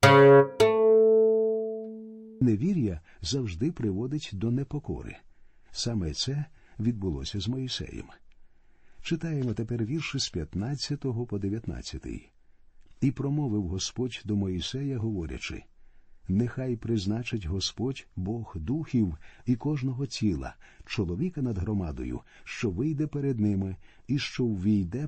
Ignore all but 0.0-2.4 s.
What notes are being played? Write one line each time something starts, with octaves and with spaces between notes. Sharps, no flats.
C#3
A3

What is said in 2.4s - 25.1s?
невір'я завжди приводить до непокори. Саме це відбулося з Моїсеєм. Читаємо тепер вірші з 15 по 19. І промовив Господь до Моїсея, говорячи Нехай призначить Господь Бог духів і кожного тіла, чоловіка над громадою, що вийде перед ними, і що ввійде